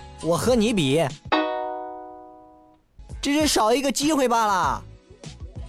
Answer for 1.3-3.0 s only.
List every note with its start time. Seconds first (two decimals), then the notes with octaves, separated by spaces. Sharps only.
1.32 D#4 F#4 B4 A#5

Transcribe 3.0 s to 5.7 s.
只是少一个机会罢了。